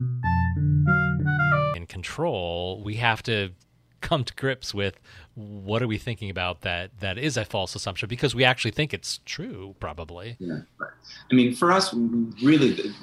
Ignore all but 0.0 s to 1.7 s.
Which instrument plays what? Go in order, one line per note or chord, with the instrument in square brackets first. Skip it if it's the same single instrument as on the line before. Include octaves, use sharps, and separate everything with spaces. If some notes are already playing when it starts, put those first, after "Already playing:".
Already playing: [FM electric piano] B2
[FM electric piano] F2 [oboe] A5
[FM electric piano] D3
[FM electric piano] F#3 [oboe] F5
[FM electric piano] D3
[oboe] F#5
F5
D5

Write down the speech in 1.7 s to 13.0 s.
and control, we have to come to grips with what are we thinking about that that is a false assumption because we actually think it's true probably. Yeah i mean for us really